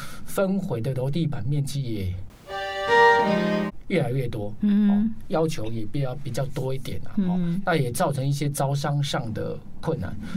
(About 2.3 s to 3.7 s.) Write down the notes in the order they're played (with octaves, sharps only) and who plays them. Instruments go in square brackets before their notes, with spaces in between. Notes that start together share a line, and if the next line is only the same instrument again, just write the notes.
[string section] G4 D5
[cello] A#4
[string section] F3 G3 D#4 [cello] G#3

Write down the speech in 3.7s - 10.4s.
越来越多，嗯，要求也比较比较多一点啊，嗯，那也造成一些招商上的困难。